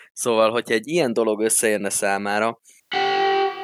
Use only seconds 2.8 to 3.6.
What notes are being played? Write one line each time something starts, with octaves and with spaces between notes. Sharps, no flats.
G4 F#5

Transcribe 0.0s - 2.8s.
Szóval, hogyha egy ilyen dolog összejönne számára,